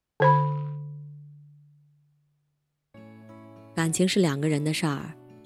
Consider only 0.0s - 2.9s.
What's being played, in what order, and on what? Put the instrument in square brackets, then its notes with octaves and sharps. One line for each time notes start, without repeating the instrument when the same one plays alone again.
[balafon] D3 C5 B5